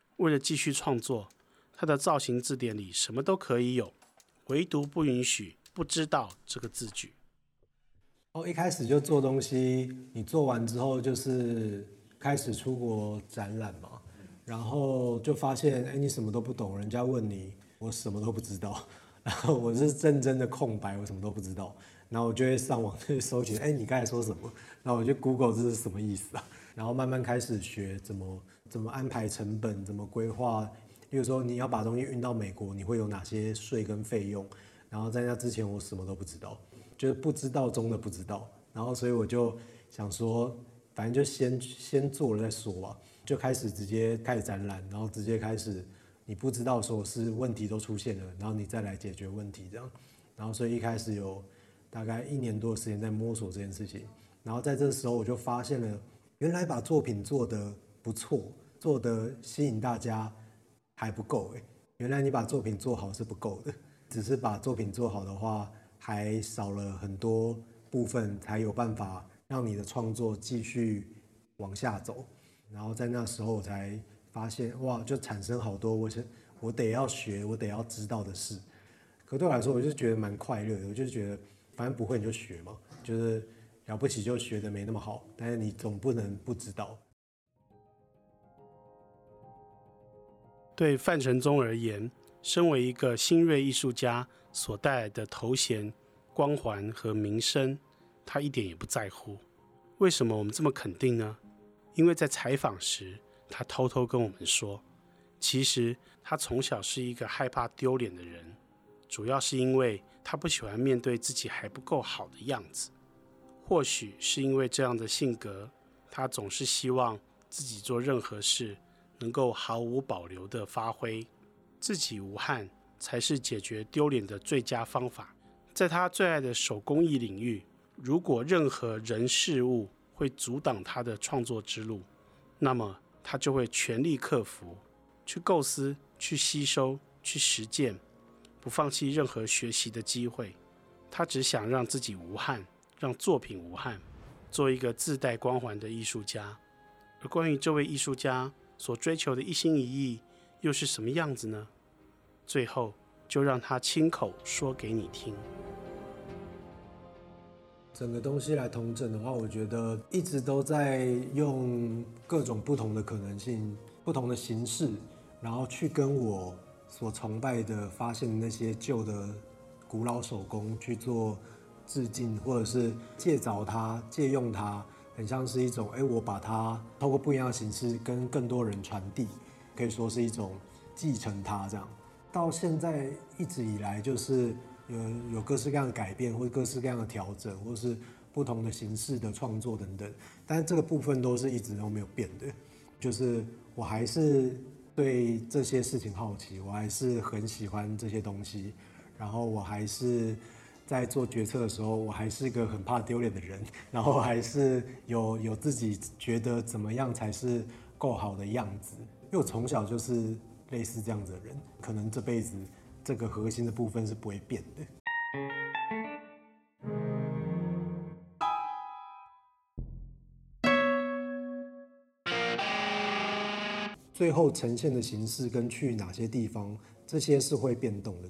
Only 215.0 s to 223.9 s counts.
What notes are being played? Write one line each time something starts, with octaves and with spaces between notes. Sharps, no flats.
A#5
C#3
A#4
A5
A3
D4
C3 D#3 G#3
F2
G5 G#5 B5 D#6 E6
F1
B3 C#5 E5
F3 A#3
G#3 G4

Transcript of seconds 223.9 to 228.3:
最后呈现的形式跟去哪些地方，这些是会变动的。